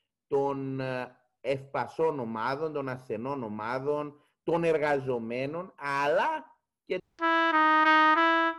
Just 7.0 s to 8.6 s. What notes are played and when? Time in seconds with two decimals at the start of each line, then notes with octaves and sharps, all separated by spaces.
7.21 E4
7.52 D#4
7.85 D#4
8.16 E4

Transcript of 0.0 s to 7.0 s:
των ε, ευπασών ομάδων, των ασθενών ομάδων, των εργαζομένων, αλλά και